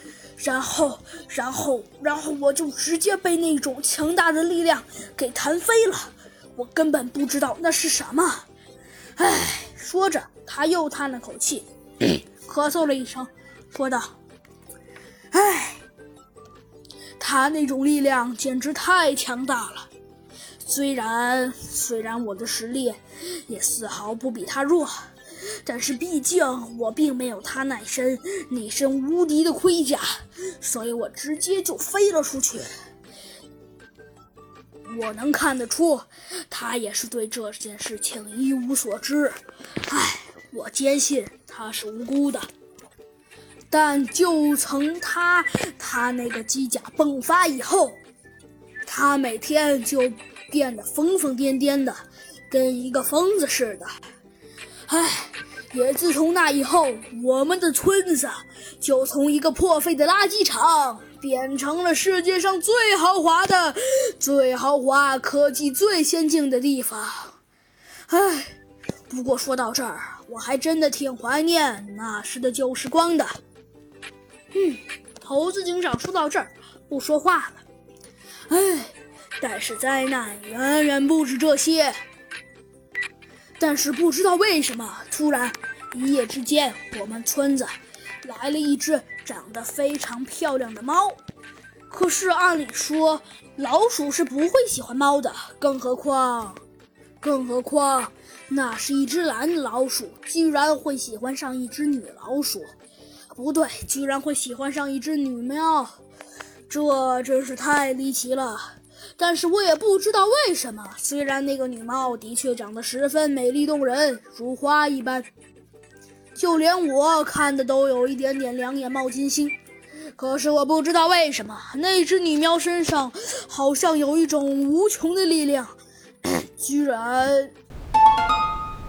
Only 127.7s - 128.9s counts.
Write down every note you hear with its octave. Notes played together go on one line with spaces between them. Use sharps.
A5
C#6
F5
D#6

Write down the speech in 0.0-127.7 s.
然后，然后，然后我就直接被那种强大的力量给弹飞了。我根本不知道那是什么。唉，说着，他又叹了口气，咳嗽了一声，说道：“唉，他那种力量简直太强大了。”虽然虽然我的实力也丝毫不比他弱，但是毕竟我并没有他那身那身无敌的盔甲，所以我直接就飞了出去。我能看得出，他也是对这件事情一无所知。唉，我坚信他是无辜的。但就从他他那个机甲迸发以后，他每天就。变得疯疯癫癫的，跟一个疯子似的。唉，也自从那以后，我们的村子就从一个破废的垃圾场变成了世界上最豪华的、最豪华、科技最先进的地方。唉，不过说到这儿，我还真的挺怀念那时的旧时光的。嗯，猴子警长说到这儿不说话了。唉。但是灾难远远不止这些。但是不知道为什么，突然一夜之间，我们村子来了一只长得非常漂亮的猫。可是按理说，老鼠是不会喜欢猫的，更何况，更何况那是一只男老鼠，居然会喜欢上一只女老鼠，不对，居然会喜欢上一只女猫，这真是太离奇了。但是我也不知道为什么，虽然那个女猫的确长得十分美丽动人，如花一般，就连我看的都有一点点两眼冒金星。可是我不知道为什么，那只女喵身上好像有一种无穷的力量，居然，